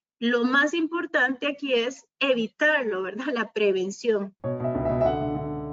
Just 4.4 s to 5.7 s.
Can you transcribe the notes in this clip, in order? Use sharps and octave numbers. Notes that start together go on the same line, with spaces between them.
B2 C#5
B2 E5
C#2
E5
B2
E5
D3 F#5
D3
D3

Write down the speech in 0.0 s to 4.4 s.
lo más importante aquí es evitarlo, ¿verdad? La prevención.